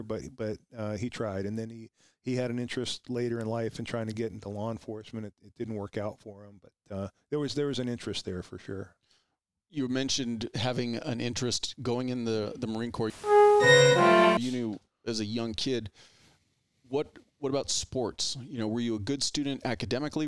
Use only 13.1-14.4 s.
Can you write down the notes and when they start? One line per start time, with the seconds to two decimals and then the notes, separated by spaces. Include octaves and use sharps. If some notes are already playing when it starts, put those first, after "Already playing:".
13.27 G#4
13.62 C#3 B4 C5 A#6
13.96 F#3 G3 A3 F4